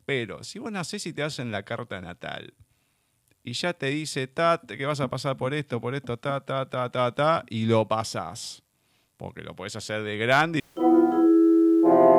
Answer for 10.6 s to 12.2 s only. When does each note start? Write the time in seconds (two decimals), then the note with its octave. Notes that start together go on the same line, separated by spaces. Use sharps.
10.77 G#2 F3 B3 E4
10.94 F4
11.12 E4 G#4
11.83 E2 C3 F3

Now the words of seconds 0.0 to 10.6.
pero si vos nacés y te hacen la carta natal y ya te dice ta, que vas a pasar por esto, por esto, ta, ta, ta, ta, ta, y lo pasás. Porque lo podés hacer de grande